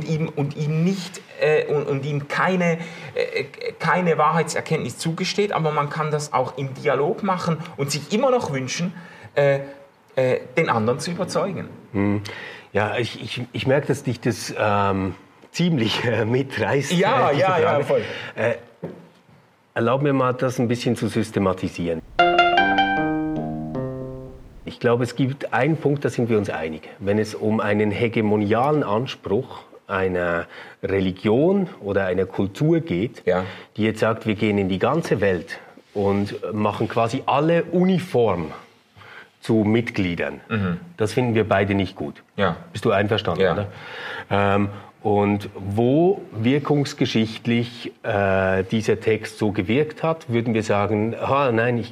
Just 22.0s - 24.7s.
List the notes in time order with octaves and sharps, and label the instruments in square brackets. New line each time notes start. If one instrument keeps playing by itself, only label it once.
[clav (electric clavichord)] F3 F5
F5
G2 G5
G5
D#3
D#2
C3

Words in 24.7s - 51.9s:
Ich glaube, es gibt einen Punkt, da sind wir uns einig. Wenn es um einen hegemonialen Anspruch einer Religion oder einer Kultur geht, Ja. die jetzt sagt, wir gehen in die ganze Welt und machen quasi alle uniform zu Mitgliedern. Das finden wir beide nicht gut. Ja. Bist du einverstanden? Ja. Ähm, und wo wirkungsgeschichtlich äh, dieser Text so gewirkt hat, würden wir sagen, ah, nein, ich